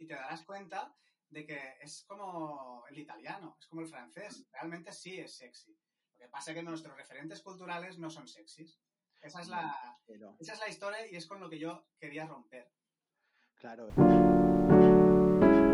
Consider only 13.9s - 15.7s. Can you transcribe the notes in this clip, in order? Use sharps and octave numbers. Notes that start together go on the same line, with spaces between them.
D3 F#3 A#3 D4 F4
D3 F#3 A3 D4 F#4
G#3 C#4 E4